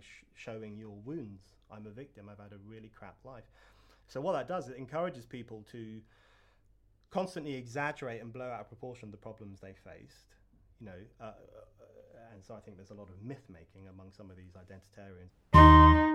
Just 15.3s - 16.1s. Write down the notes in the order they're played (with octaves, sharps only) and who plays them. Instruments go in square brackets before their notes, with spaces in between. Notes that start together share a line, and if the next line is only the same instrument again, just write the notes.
[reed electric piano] D#2 [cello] D#4 [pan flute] C6